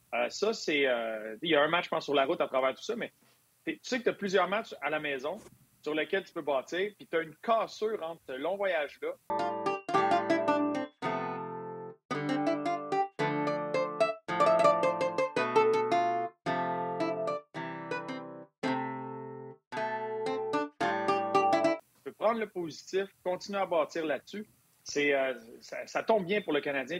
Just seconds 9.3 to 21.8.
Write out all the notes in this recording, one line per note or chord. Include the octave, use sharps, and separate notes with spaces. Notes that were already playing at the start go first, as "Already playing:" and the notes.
Already playing: A2 G3
F4
G4
F4
A2 G3 G4
F4
E4
D4
C4
C3 F3 A3 B3
D3 G3 B3
C4
E4
F4
G4
D3 F3 A3 B4
D5
C5
E5
A2 F3
D5
E5
E5
D5
C5
C5
C5
B2 A3 B4
A4
A4
F4
C3 F3 A3
E4
D5
C3 E3 G3
B4
C4
C3 F3 A3 C4
B2 A3
C4
D4
A2 G3 F4
G4
G4
E4
E4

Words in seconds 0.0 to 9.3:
Euh, ça, c'est. Euh, il y a un match, je pense, sur la route à travers tout ça, mais tu sais que tu as plusieurs matchs à la maison sur lesquels tu peux bâtir, puis tu as une cassure entre ce long voyage-là.